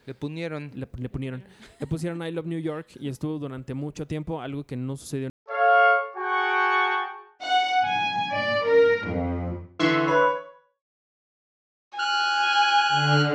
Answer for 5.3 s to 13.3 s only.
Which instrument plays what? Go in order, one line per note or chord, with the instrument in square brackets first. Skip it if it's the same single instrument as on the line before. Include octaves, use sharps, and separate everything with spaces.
[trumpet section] A4 C#5 F5
F#4 G#4 F#5 G5 A5 C#6
[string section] F#5
G#5
D5
A#4
F2
[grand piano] D3 E3 [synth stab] E5 C6 C#6
[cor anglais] B4 [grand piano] C#5
[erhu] G#5 [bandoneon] F6 F#6
[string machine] D3